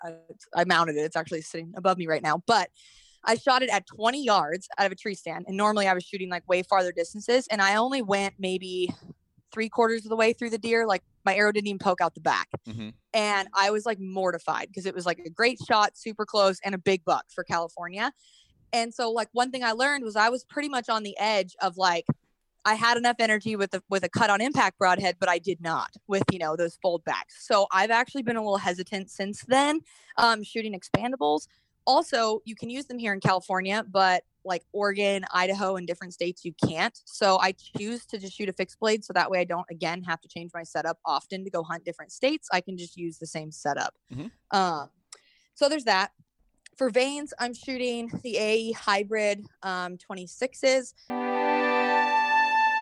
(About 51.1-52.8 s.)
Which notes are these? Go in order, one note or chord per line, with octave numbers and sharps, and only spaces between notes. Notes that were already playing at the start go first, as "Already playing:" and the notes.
Already playing: B3 D4 G4
A5